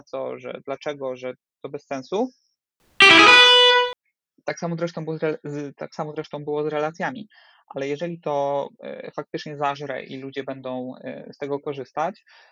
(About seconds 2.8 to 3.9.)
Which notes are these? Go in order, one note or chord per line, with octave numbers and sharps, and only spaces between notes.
G4
E4
G#4
B4